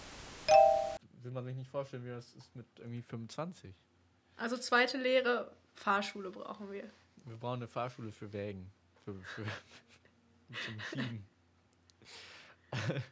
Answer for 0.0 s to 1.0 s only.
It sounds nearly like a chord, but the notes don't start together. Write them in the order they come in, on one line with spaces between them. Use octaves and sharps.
D#5 G5 E5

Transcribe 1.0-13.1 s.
will man sich nicht vorstellen, wie das ist mit irgendwie 25. Also zweite Lehre, Fahrschule brauchen wir. Wir brauchen eine Fahrschule für Wägen. Für, für, zum Schieben.